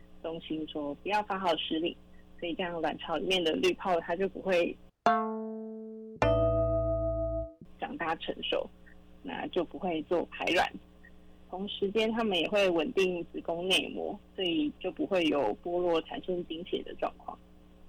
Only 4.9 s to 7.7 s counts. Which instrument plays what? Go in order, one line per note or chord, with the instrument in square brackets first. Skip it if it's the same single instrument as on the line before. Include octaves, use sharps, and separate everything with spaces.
[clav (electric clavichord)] A3 [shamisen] F5
[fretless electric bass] A1 [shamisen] D4 [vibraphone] D#4 E5 [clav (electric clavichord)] B4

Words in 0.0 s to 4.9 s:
中心说不要发号施令，所以这样卵巢里面的滤泡它就不会